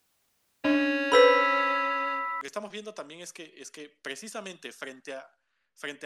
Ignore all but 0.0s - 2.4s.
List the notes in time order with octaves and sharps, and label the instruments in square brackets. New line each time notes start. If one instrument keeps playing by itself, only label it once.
[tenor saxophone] C#4 [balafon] D4 D#5
[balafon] A4 B4 C5 [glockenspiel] B5 E6 B6